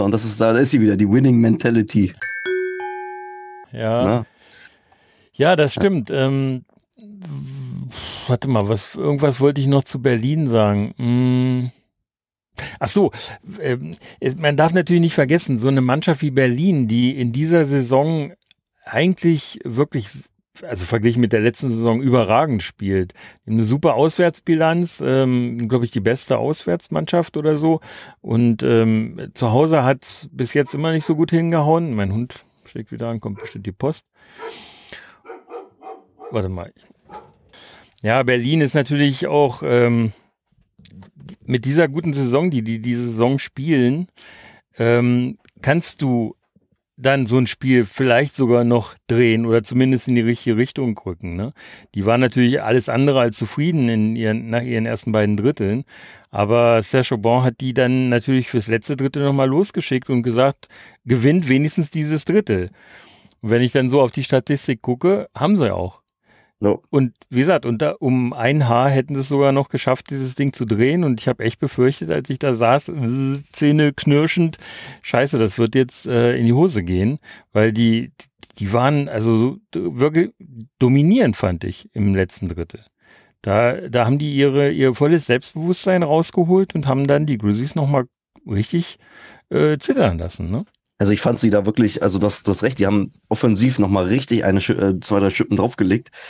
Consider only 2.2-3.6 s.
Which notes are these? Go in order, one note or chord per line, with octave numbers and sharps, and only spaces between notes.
G6 A6 C#7
F#4
G#5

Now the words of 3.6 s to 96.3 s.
Ja. Ne? Ja, das stimmt. Ähm, warte mal, was, irgendwas wollte ich noch zu Berlin sagen. Hm. Ach so, äh, man darf natürlich nicht vergessen, so eine Mannschaft wie Berlin, die in dieser Saison eigentlich wirklich, also verglichen mit der letzten Saison überragend spielt. Eine super Auswärtsbilanz, ähm, glaube ich, die beste Auswärtsmannschaft oder so. Und ähm, zu Hause hat es bis jetzt immer nicht so gut hingehauen. Mein Hund schlägt wieder an, kommt bestimmt die Post. Warte mal, ja, Berlin ist natürlich auch ähm, mit dieser guten Saison, die die diese Saison spielen, ähm, kannst du dann so ein Spiel vielleicht sogar noch drehen oder zumindest in die richtige Richtung rücken. Ne? Die waren natürlich alles andere als zufrieden in ihren, nach ihren ersten beiden Dritteln. Aber Serge Aubin hat die dann natürlich fürs letzte Drittel nochmal losgeschickt und gesagt, gewinnt wenigstens dieses Drittel. Und wenn ich dann so auf die Statistik gucke, haben sie auch. No. Und wie gesagt, unter, um ein Haar hätten sie es sogar noch geschafft, dieses Ding zu drehen. Und ich habe echt befürchtet, als ich da saß, äh, Zähne knirschend, scheiße, das wird jetzt äh, in die Hose gehen, weil die, die waren also so, wirklich dominierend, fand ich, im letzten Drittel. Da, da haben die ihre, ihr volles Selbstbewusstsein rausgeholt und haben dann die Grizzlies nochmal richtig äh, zittern lassen, ne? Also ich fand sie da wirklich, also das, das recht, die haben offensiv nochmal richtig eine, äh, zwei, drei Schippen draufgelegt,